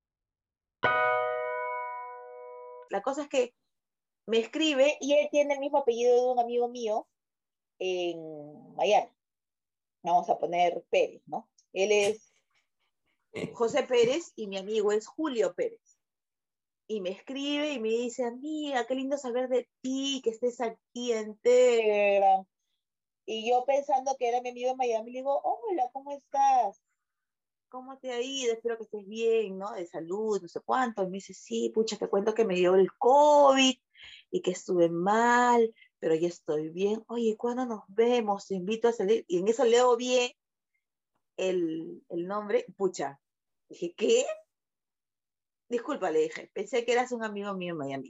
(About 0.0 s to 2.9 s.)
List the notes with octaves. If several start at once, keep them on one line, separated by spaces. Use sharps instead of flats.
B4 D#5 F#5 D#6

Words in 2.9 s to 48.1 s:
La cosa es que me escribe y él tiene el mismo apellido de un amigo mío en Miami. Vamos a poner Pérez, ¿no? Él es José Pérez y mi amigo es Julio Pérez y me escribe y me dice, amiga, qué lindo saber de ti, que estés aquí en Telegram. Y yo pensando que era mi amigo en Miami, le digo, hola, ¿cómo estás? ¿Cómo te ha ido? Espero que estés bien, ¿no? De salud, no sé cuánto. Y me dice, sí, pucha, te cuento que me dio el COVID y que estuve mal, pero ya estoy bien. Oye, ¿cuándo nos vemos? Te invito a salir. Y en eso leo bien el, el nombre. Pucha, dije, ¿qué? disculpa, le dije, pensé que eras un amigo mío en Miami.